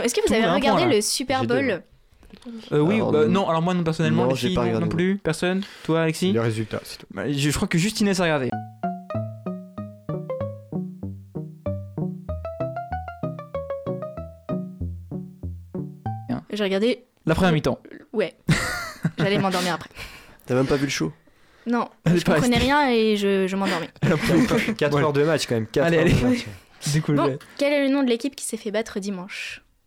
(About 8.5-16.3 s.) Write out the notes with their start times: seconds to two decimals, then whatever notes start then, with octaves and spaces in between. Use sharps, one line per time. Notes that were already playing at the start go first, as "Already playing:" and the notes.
8.52 A2 F#5
8.83 F#3 F5
9.10 D#5
9.15 A2 E5
9.46 F#3 D#5
9.78 G#2 D#5
10.09 D#3 D5
10.14 F#3
10.30 C5
10.40 G#2 C#5
10.72 D#3 F#3
11.03 G2
11.35 D#3 F#3
11.66 G2 D5
11.98 D#3 F#3
12.29 E2 D#5
12.45 E5
12.60 C3 E3 E5
12.76 F5
12.91 E2 F#5
13.08 F5
13.23 C3 E3 D#5
13.39 D5
13.55 E2 C#5
13.70 C#5
13.86 C3 D#3 F#3 C#5
14.02 D#5
14.17 E2 E5
14.49 C3 D#3 F#3 D#5
14.81 F2
15.12 D3 F#3
15.43 F2
15.74 D3 F#3
16.06 A2 G5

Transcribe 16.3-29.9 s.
Hein. J'ai regardé. La première mi-temps. Ouais. J'allais m'endormir après. T'as même pas vu le show Non, je pas comprenais rien et je, je m'endormais. 4 Voilà. heures de match quand même. 4 Allez, heures allez. de match. Découvre. Bon, quel est le nom de l'équipe qui s'est fait battre dimanche